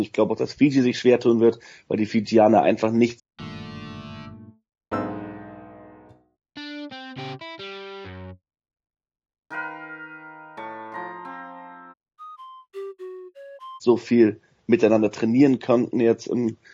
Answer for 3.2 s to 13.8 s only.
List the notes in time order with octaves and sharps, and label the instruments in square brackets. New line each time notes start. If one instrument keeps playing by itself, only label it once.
[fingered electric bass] F#1 D#3 [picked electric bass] G2 A#2 [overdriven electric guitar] D3 [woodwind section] A3
[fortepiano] B1 G#2 D3 B3 C5 E6
[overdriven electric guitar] D4
C4
C#3 G4
E4
G3
F#2
[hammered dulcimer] D#3 A#4 B4 F5
A2 A5 C#6
F3 A#5 C6
C4
[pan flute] D#6
C6
G4
F#4
C#5
C6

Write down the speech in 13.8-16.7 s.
so viel miteinander trainieren konnten jetzt im